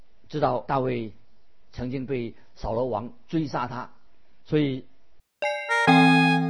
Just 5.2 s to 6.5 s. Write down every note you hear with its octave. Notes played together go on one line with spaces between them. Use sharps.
D5 G#5 C7
A#4
E3 C4 G5 G#5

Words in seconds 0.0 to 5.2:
知道大卫曾经被。扫罗王追杀他，所以